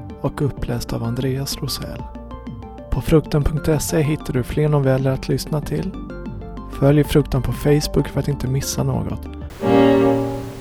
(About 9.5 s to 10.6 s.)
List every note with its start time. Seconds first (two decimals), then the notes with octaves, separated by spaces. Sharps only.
9.61 A#2 G3 A#3 C#4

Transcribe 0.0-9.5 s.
och uppläst av Andreas Rosell. På frukten.se hittar du fler noveller att lyssna till. Följ Frukten på Facebook för att inte missa något